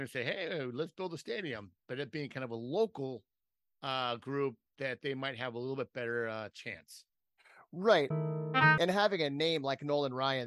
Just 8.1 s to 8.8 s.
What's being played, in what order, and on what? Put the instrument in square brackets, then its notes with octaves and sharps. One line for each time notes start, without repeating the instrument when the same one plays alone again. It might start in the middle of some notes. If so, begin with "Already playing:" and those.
Already playing: [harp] D#3 A3 E4 A4 E5
[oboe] C4
[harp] D#3 A3 [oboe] D#4